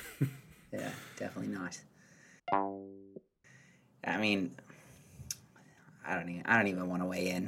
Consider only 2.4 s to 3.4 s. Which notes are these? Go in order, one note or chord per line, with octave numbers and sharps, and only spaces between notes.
G2 F5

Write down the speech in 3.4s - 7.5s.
I mean, I don't even I don't even want to weigh in.